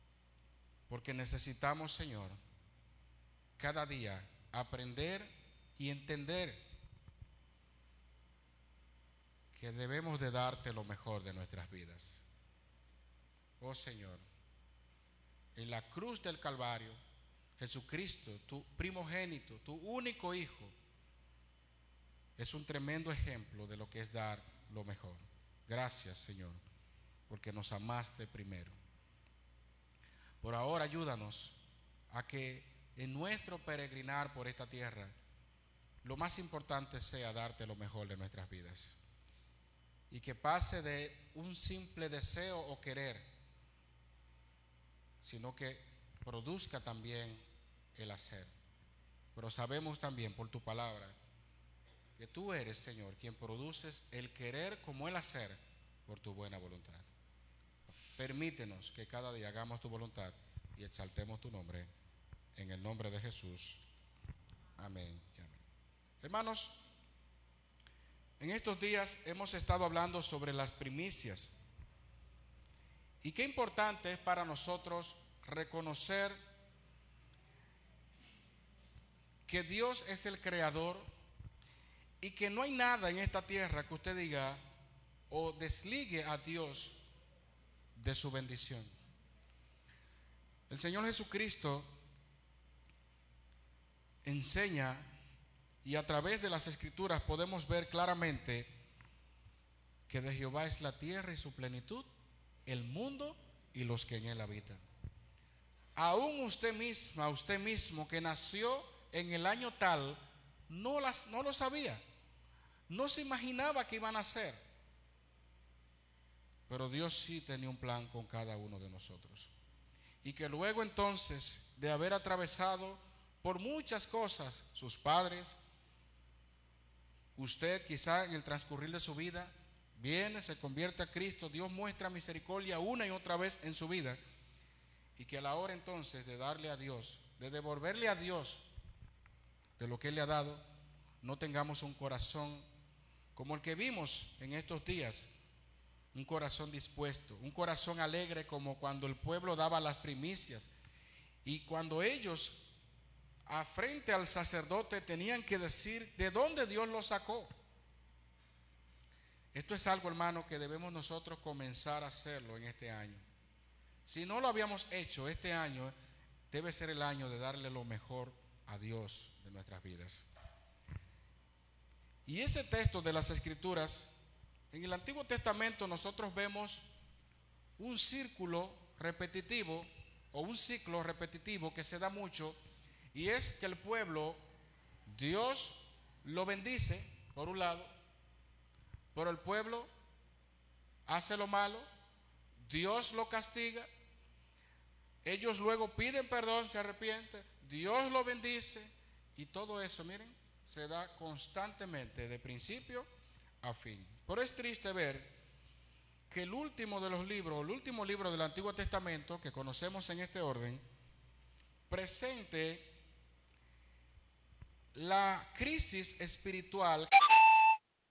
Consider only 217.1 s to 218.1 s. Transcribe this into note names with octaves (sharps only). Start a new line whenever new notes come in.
G5
D6
A5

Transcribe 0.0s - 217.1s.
Porque necesitamos, Señor, cada día aprender y entender que debemos de darte lo mejor de nuestras vidas. Oh Señor, en la cruz del Calvario, Jesucristo, tu primogénito, tu único hijo, es un tremendo ejemplo de lo que es dar lo mejor. Gracias, Señor, porque nos amaste primero. Por ahora ayúdanos a que en nuestro peregrinar por esta tierra, lo más importante sea darte lo mejor de nuestras vidas. Y que pase de un simple deseo o querer, sino que produzca también el hacer. Pero sabemos también por tu palabra que tú eres, Señor, quien produces el querer como el hacer por tu buena voluntad. Permítenos que cada día hagamos tu voluntad y exaltemos tu nombre en el nombre de Jesús. Amén y amén. Hermanos, en estos días hemos estado hablando sobre las primicias. Y qué importante es para nosotros reconocer que Dios es el creador y que no hay nada en esta tierra que usted diga o desligue a Dios de su bendición. El Señor Jesucristo enseña y a través de las escrituras podemos ver claramente que de Jehová es la tierra y su plenitud, el mundo y los que en él habitan. Aún usted misma, usted mismo que nació en el año tal, no, las, no lo sabía. No se imaginaba que iban a ser. Pero Dios sí tenía un plan con cada uno de nosotros. Y que luego entonces de haber atravesado por muchas cosas, sus padres, usted quizá en el transcurrir de su vida, viene, se convierte a Cristo, Dios muestra misericordia una y otra vez en su vida. Y que a la hora entonces de darle a Dios, de devolverle a Dios de lo que Él le ha dado, no tengamos un corazón como el que vimos en estos días, un corazón dispuesto, un corazón alegre como cuando el pueblo daba las primicias y cuando ellos a frente al sacerdote tenían que decir de dónde Dios los sacó. Esto es algo, hermano, que debemos nosotros comenzar a hacerlo en este año. Si no lo habíamos hecho este año, debe ser el año de darle lo mejor a Dios de nuestras vidas. Y ese texto de las Escrituras, en el Antiguo Testamento nosotros vemos un círculo repetitivo o un ciclo repetitivo que se da mucho y es que el pueblo, Dios lo bendice, por un lado, pero el pueblo hace lo malo, Dios lo castiga, ellos luego piden perdón, se arrepienten, Dios lo bendice y todo eso, miren, se da constantemente de principio a fin. Pero es triste ver que el último de los libros, el último libro del Antiguo Testamento que conocemos en este orden, presente la crisis espiritual